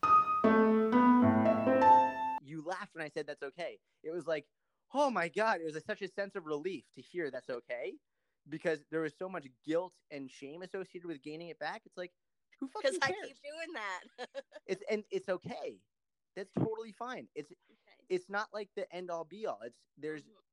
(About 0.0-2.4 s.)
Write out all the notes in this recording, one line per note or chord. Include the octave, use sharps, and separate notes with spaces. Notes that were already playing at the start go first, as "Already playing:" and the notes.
D#6
A3
B3
A2
E5
C4
A5